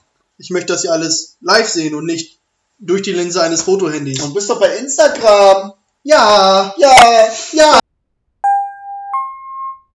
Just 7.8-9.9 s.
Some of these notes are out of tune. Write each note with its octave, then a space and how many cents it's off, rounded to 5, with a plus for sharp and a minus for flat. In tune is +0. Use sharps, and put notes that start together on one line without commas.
G5 +35
C6 +40